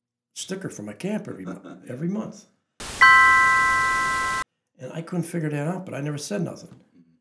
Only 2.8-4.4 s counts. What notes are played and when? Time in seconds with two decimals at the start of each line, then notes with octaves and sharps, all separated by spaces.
3.01 C6 E6 G6 B6